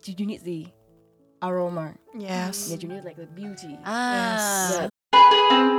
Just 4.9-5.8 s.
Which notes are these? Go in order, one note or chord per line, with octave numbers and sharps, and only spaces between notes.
G#4 B4
G#4
C4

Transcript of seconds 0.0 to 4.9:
you need the aroma Yes. yeah you need like the beauty Ah.